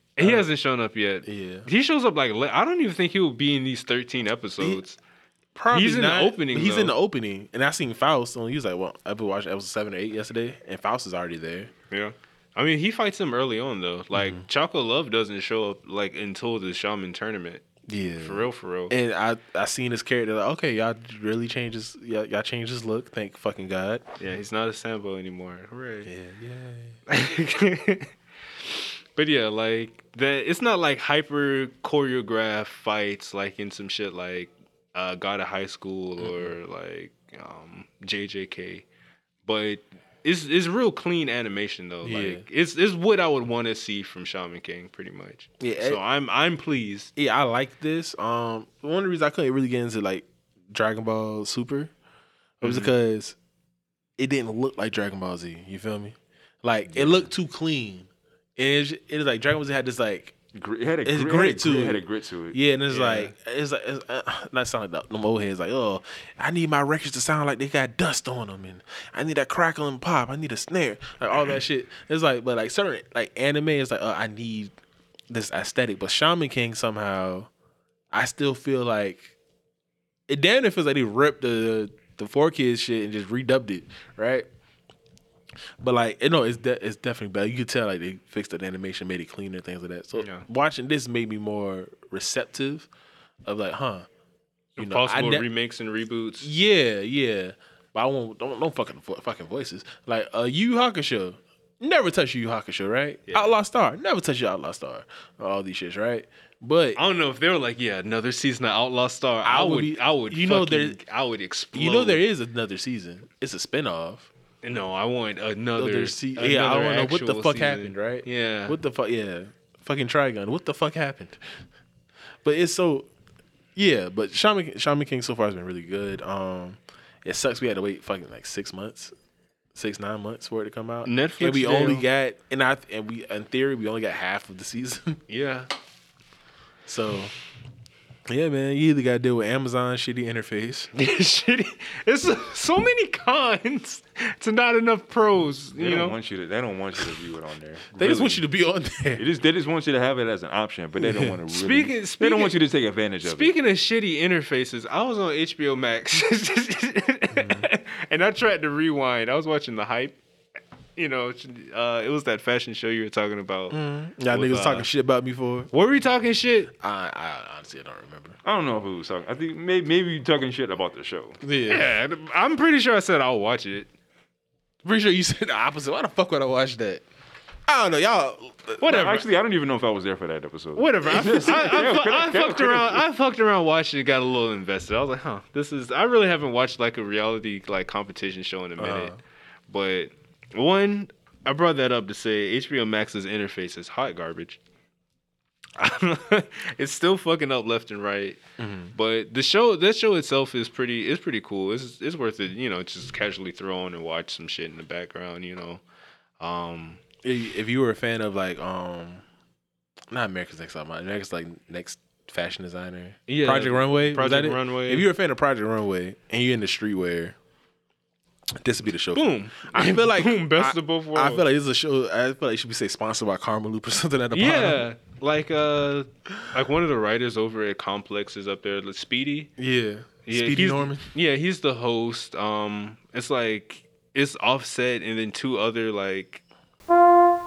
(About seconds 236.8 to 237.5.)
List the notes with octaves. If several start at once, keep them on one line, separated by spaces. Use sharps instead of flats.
F4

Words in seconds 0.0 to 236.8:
He hasn't shown up yet. Yeah, He shows up like I don't even think he will be in these 13 episodes. probably He's in the opening, He's in the opening, and I seen Faust. On he was like, well, I watched episode seven or eight yesterday, and Faust is already there. Yeah. I mean, he fights him early on though. Like Mm-hmm. Choco Love doesn't show up like until the Shaman tournament. Yeah, For real, for real. And I I seen his character like, okay, y'all really changed his y'all, y'all changed his look. Thank fucking God. Yeah, he's not a Sambo anymore. Hooray. Yeah, yeah. But yeah, like that. It's not like hyper choreographed fights like in some shit like uh, God of High School or like um, JJK, but it's it's real clean animation though. Yeah. Like it's it's what I would want to see from Shaman King, pretty much. Yeah, So it- I'm I'm pleased. Yeah, I like this. Um, one of the reasons I couldn't really get into like Dragon Ball Super was Mhm. because it didn't look like Dragon Ball Z. You feel me? Like it looked too clean. And it's, it's like Dragon Ball Z had this like Gr- It had a It's grit, grit it had a to grit, it. had a grit to it. yeah, and it's Yeah. like it's like it's, uh, not sound like the, old heads like oh I need my records to sound like they got dust on them and I need that crackle and pop. I need a snare like all that shit. It's like but like certain like anime is like oh, I need this aesthetic, but Shaman King somehow I still feel like it damn it feels like they ripped the the four kids shit and just redubbed it, right? But like, you know, it's de- it's definitely better. You could tell like they fixed the animation, made it cleaner, things like that. So Yeah. watching this made me more receptive of like, huh, you know, Possible ne- remakes and reboots. yeah, yeah. But I won't don't don't fucking fucking voices like uh Yu Hakusho. Never touch Yu Hakusho, right? Yeah. Outlaw Star, never touch your Outlaw Star. All these shits, right? But I don't know if they were like, yeah, another season of Outlaw Star. I, I would be- I would, you know, fucking- there- I would explode. you know there is another season. It's a spinoff. No, I want another. Another se- another yeah, I want to know what the fuck season. happened, right? Yeah. What the fuck? Yeah, fucking Trigun. What the fuck happened? But it's so, yeah. But Shaman Shaman King so far has been really good. Um, it sucks we had to wait fucking like six months, six nine months for it to come out. Netflix and we only got and I and we in theory we only got half of the season. yeah. so. Yeah, man. You either got to deal with Amazon shitty interface. Shitty. It's so, so many cons to not enough pros. They You don't know. want you to. They don't want you to view it on there. They just want you to be on there. It is, they just want you to have it as an option, but they don't want to really. Speaking- they don't want you to take advantage of it. Speaking of shitty interfaces, I was on HBO Max, mm-hmm. and I tried to rewind. I was watching the hype. You know, uh, it was that fashion show you were talking about. Y'all With, niggas uh, talking shit about me for. What were we talking shit? I, I honestly I don't remember. I don't know if it was talking. I think maybe maybe you talking shit about the show. Yeah, I'm pretty sure I said I'll watch it. Pretty sure you said the opposite. Why the fuck would I watch that? I don't know, y'all. Whatever. Actually, I don't even know if I was there for that episode. Whatever. I, I, I, Yeah, fu- I fucked around. I fucked around watching it. Got a little invested. I was like, huh, this is. I really haven't watched like a reality like competition show in a minute. Uh-huh. But one, I brought that up to say HBO Max's interface is hot garbage. it's still fucking up left and right. Mm-hmm. But the show, that show itself is pretty. It's pretty cool. It's it's worth it. You know, just casually throw on and watch some shit in the background. You know. Um, If if you were a fan of like um, not America's Next Top Model, America's like next fashion designer, Yeah, Project Runway, Project? Runway. If you're a fan of Project Runway and you're in the streetwear, this would be the show. boom. I feel like boom. Best I, of both worlds. I feel like this is a show. I feel like it should be say sponsored by Karma Loop or something at the bottom. Yeah, like uh, like one of the writers over at Complex is up there, like Speedy. yeah, Yeah, Speedy he's- Morman. Yeah, he's the host. Um, it's like it's Offset and then two other like